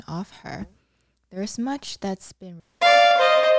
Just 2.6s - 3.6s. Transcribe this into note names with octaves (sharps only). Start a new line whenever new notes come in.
D5 F5
C5 D#5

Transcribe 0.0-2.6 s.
of her. There's much that's been